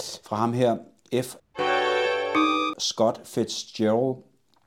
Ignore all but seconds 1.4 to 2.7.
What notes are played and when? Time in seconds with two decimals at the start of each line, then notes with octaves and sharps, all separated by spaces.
1.59 G2 F#4 A4 B4 C#5 G5
2.35 D#4 D6 D#6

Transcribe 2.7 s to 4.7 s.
Scott Fitzgerald,